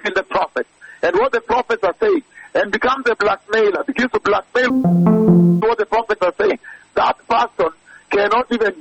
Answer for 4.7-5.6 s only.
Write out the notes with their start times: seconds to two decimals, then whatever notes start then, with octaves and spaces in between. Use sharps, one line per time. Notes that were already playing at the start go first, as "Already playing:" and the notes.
Already playing: C4
4.84 F3
5.06 A3
5.28 F3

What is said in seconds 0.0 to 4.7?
in the prophet and what the prophets are saying and becomes a blackmailer, begins to blackmail